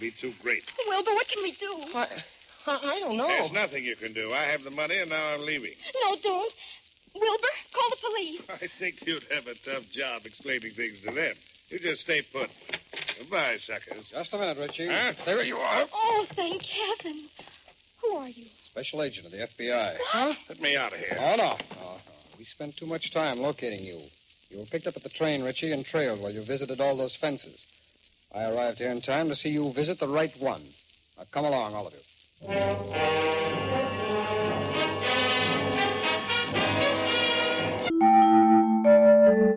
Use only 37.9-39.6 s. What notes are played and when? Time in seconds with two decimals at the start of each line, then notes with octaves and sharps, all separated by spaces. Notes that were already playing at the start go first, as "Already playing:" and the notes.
Already playing: E4
38.01 A3 G5
38.22 E4
38.43 A3
38.63 A3
38.84 A3 D5
39.06 A3 D5
39.26 G3 A4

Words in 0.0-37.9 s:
be too great. Wilbur, what can we do? I, I, I don't know. There's nothing you can do. I have the money, and now I'm leaving. No, don't. Wilbur, call the police. I think you'd have a tough job explaining things to them. You just stay put. Goodbye, suckers. Just a minute, Ritchie. Huh? There you are. Oh, thank heaven. Who are you? Special agent of the FBI. Huh? Let me out of here. Oh, no. No, no. We spent too much time locating you. You were picked up at the train, Ritchie, and trailed while you visited all those fences. I arrived here in time to see you visit the right one. Now, come along, all of you.